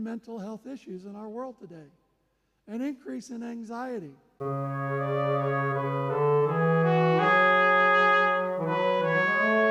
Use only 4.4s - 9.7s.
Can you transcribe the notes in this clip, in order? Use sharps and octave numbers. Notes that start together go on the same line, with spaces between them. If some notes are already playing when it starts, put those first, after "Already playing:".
Already playing: C#3
C#5
D5
C#5
C#3 B4
D3 A4
D3
E3 G#4
F#4
E3
F#3 G#4
E3
F#3 B4
E3 C#5
F#3
G#3
A3